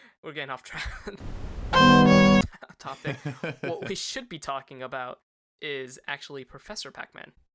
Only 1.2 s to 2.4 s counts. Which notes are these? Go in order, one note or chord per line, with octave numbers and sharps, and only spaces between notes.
D#3 G3 B3 C5
C#5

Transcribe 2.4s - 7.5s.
topic. what we should be talking about is actually Professor Pac-Man.